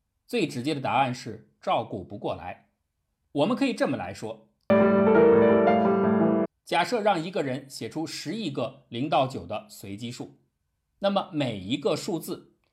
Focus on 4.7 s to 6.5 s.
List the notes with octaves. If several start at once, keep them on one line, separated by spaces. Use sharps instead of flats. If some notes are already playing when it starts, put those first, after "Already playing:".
Already playing: A2 G3 D5
G3
A2
A4
E3 A#4
A2
D5
G3
A2 F5
G3
A2
E3